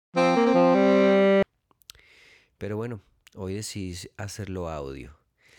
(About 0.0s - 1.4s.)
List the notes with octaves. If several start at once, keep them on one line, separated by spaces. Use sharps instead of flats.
F3 C4
A#3
C4
F3
G3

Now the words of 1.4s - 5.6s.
Pero bueno, hoy decidí hacerlo audio